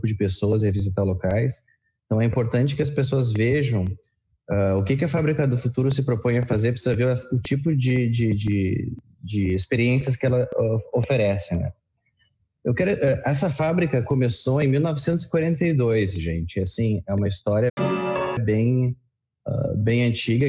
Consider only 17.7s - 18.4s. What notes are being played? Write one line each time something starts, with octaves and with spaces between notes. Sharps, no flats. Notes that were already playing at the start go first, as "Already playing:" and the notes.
C#3 F#3 D5
C#5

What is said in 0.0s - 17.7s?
de pessoas e visitar locais. Então é importante que as pessoas vejam uh, o que, que a Fábrica do Futuro se propõe a fazer, precisa ver o tipo de, de, de, de experiências que ela uh, oferece. Né? Eu quero, uh, essa fábrica começou em 1942, gente. Assim, é uma história